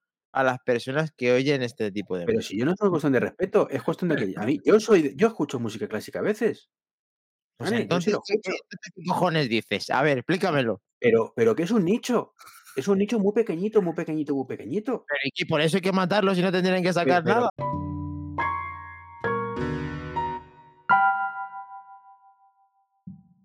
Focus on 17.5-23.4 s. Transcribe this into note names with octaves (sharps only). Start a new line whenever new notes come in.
C#3 B3 D5 B5
F2 D3 F#3
A#5 C6 C#6 G#6 C7
A#2 G3 B3 A#4 C#6 G#6
F#1 D#2 B2 D3 D#3
A#5
G5 B5 F6